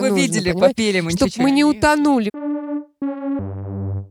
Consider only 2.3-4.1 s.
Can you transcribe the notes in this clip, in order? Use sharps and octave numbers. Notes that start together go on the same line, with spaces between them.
D4
C#4
G2